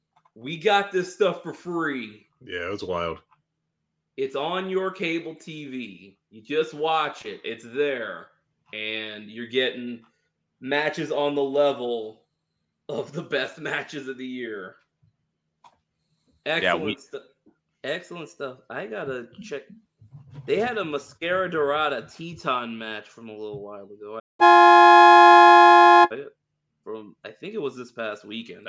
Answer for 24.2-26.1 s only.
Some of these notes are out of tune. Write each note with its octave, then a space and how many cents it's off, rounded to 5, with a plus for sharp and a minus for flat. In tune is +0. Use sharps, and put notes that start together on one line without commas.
F4 +0 G#5 +20